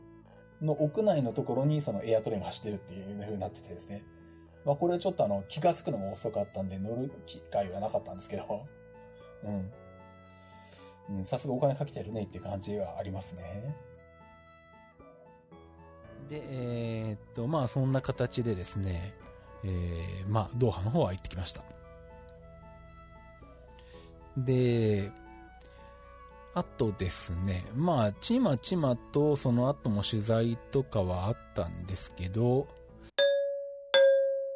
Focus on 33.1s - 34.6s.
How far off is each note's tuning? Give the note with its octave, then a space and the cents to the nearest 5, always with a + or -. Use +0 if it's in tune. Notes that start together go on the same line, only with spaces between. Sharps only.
C#5 +25
C#5 -30